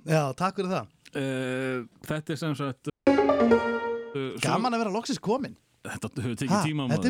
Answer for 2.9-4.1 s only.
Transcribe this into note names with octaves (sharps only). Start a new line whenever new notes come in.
C#4
G#4
D5
A#3
A#4